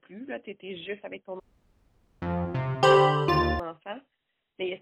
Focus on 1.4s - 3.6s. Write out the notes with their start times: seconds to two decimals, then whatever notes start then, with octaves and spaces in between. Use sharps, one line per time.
2.22 F2
2.54 C3
2.83 D3 G4 C5 B5
3.28 D#2 F4 A6